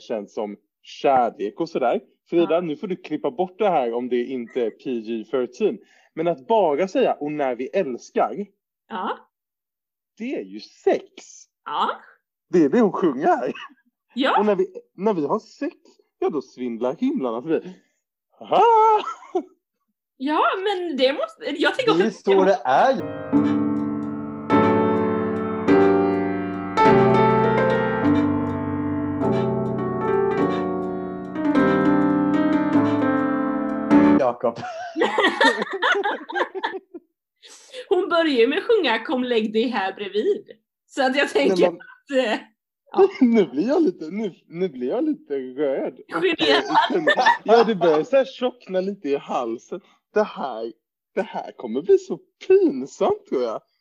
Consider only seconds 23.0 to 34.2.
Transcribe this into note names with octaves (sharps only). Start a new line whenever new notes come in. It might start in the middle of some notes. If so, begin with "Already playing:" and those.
Already playing: A1 G2 D3 A#4 C5 D#5
A1 G2 D3 A3
A1 G2 F#3 A3 A4
G2 F#3 A#3 G4
A4
C2 C3 F#3 A3 G4
A4
A#4
C5
A#4
G1 F#2 D3
C2 C3 F#3 A3
F#4
A4
G4
G4
G2 F#3 A#3 F#4
D#4
D4
G2 D#3 G3 A#3 C4
D4
D#4
D4
A1 A2 A3 D4
C4
G2 F#3 A3 D4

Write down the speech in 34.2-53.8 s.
Jakob. hon börjar ju med att sjunga Kom lägg dig här bredvid. Så att jag tänker Nej, men, att, eh, nu blir jag lite, nu, nu blir jag lite röd. Och, ja, det börjar så här tjockna lite i halsen. Det här, det här kommer bli så pinsamt tror jag.